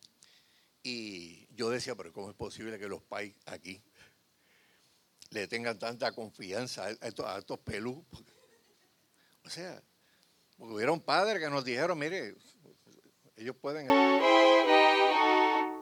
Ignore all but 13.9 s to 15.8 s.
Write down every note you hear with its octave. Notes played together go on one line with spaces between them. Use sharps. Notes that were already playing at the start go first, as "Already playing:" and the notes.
Already playing: C#4 F#4 A4 C#5
E4 G#4 C5 E5 G5
D#4 G4 B4 D#5 G5
D#4 F#4 A4